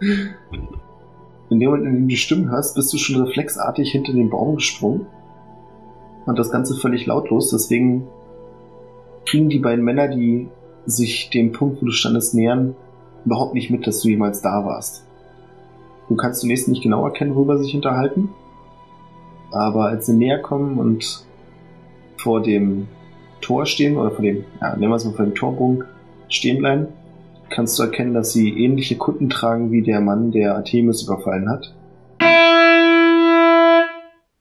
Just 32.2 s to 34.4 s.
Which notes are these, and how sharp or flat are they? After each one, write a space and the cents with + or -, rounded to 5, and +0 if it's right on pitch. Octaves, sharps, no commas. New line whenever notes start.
E4 +20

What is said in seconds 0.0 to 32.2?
In dem Moment, in dem du die Stimmen hörst, bist du schon reflexartig hinter den Baum gesprungen. Und das Ganze völlig lautlos, deswegen kriegen die beiden Männer, die sich dem Punkt, wo du standest, nähern, überhaupt nicht mit, dass du jemals da warst. Du kannst zunächst nicht genau erkennen, worüber sie sich unterhalten, aber als sie näher kommen und vor dem Tor stehen, oder vor dem, ja, nehmen wir es mal vor dem Torbogen stehen bleiben, kannst du erkennen, dass sie ähnliche Kutten tragen wie der Mann, der Artemis überfallen hat.